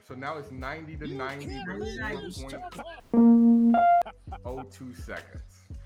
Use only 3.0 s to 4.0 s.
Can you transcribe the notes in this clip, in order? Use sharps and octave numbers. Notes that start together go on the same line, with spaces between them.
A#3
F5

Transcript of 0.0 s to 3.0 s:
So now it's 90 to You 90 can't with lose to